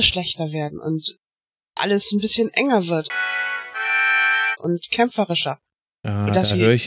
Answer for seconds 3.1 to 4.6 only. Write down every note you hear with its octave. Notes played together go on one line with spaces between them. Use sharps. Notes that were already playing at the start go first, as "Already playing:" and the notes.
Already playing: A3 C#4 F#4 B4
F#4 A4 E5 G5